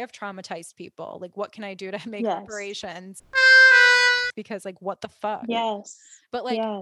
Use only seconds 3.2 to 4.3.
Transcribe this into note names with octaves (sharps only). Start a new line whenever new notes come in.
C5
B4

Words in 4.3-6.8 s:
Because, like, what the fuck? Yes. But, like, yes.